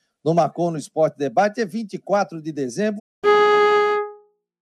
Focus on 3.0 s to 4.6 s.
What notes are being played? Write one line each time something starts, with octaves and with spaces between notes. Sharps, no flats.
G#4